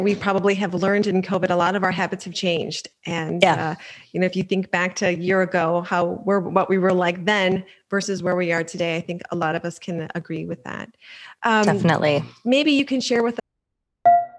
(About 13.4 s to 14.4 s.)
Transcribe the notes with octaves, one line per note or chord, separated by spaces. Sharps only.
F5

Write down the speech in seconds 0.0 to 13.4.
we probably have learned in COVID, a lot of our habits have changed. And yeah. uh, you know, if you think back to a year ago, how we're what we were like then versus where we are today, I think a lot of us can agree with that. Um, Definitely. Maybe you can share with